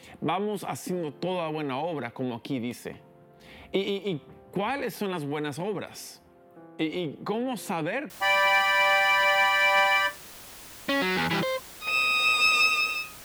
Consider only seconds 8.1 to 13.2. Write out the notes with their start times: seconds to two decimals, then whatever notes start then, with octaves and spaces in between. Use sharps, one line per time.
8.22 D5 G5 B5
10.89 C#4
11.01 F#3
11.16 E2
11.31 E3 G3
11.43 C5
11.85 D#6 E7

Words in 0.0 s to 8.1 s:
vamos haciendo toda buena obra, como aquí dice. ¿Y, cuáles son las buenas obras? ¿Y, cómo saber